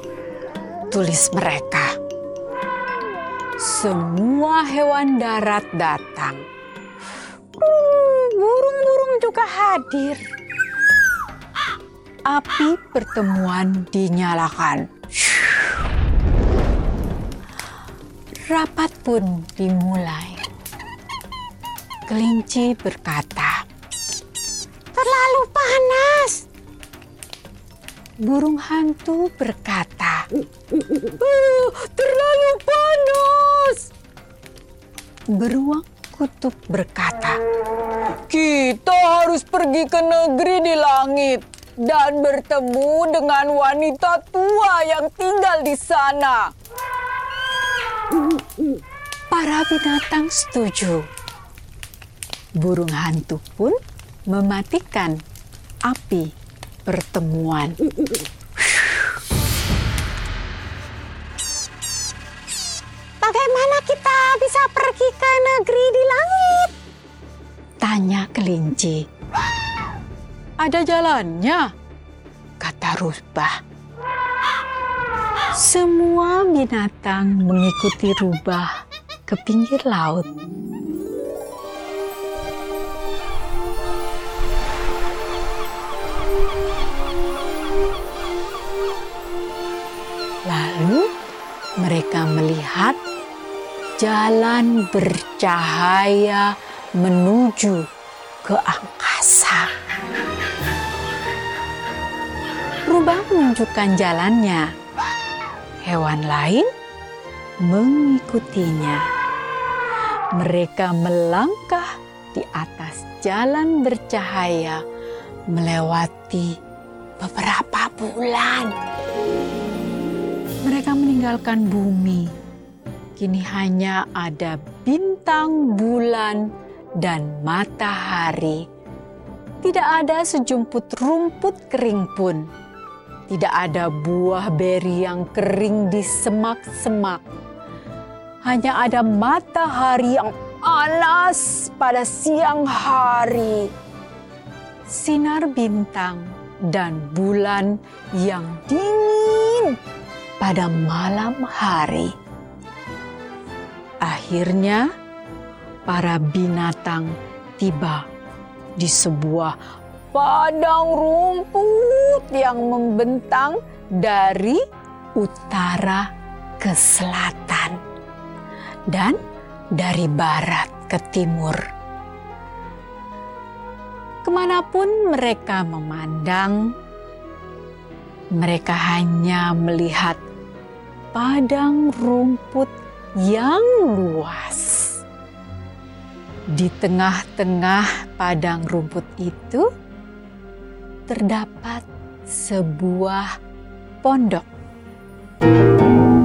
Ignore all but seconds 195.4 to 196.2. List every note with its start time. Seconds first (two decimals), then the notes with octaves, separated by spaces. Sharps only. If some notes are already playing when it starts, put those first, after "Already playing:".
195.41 A#2 E3 A#3
195.59 G3
195.78 E2 A2 A3
195.96 E2